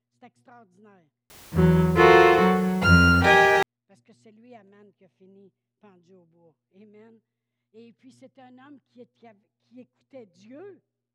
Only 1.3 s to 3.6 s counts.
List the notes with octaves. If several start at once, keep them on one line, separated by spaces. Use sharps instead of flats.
E2 F#3
F4 F#4 A4 A#4 C5
F#3
F2 F6
G4 A#4 D#5 G5 G#5